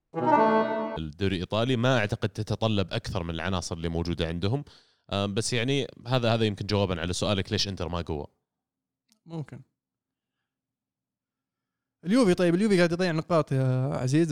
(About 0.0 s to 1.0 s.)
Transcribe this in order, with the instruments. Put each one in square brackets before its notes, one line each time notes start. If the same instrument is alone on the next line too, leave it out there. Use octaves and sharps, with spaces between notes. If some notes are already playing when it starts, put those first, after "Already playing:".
[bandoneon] E3
B2
D#4
D4
A3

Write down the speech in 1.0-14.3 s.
الدوري الإيطالي ما أعتقد تتطلب أكثر من العناصر اللي موجودة عندهم. بس يعني هذا هذا يمكن جوابا على سؤالك ليش إنتر ما قوة؟ ممكن. اليوفي طيب اليوفي قاعد يضيع نقاط يا عزيز